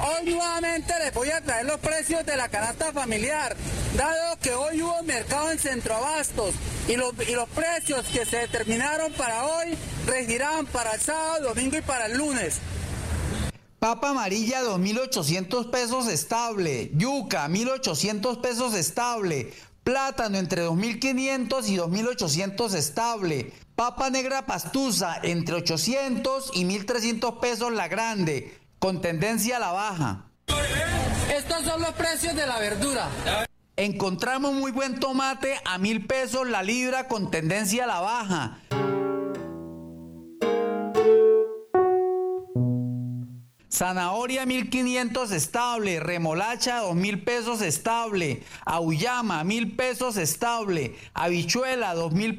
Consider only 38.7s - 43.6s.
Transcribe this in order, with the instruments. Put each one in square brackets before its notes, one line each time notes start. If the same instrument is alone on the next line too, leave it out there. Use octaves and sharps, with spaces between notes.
[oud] C#3 G3
E2
G#3 A#3 D#4
A3 F#4 A4
[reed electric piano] F#4
B2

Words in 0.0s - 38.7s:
Hoy nuevamente les voy a traer los precios de la canasta familiar dado que hoy hubo mercado en Centroabastos y los, y los precios que se determinaron para hoy regirán para el sábado, domingo y para el lunes. Papa amarilla 2.800 pesos estable, yuca 1.800 pesos estable, plátano entre 2.500 y 2.800 estable, papa negra pastusa entre 800 y 1.300 pesos la grande, con tendencia a la baja. Estos son los precios de la verdura. Encontramos muy buen tomate a mil pesos la libra con tendencia a la baja.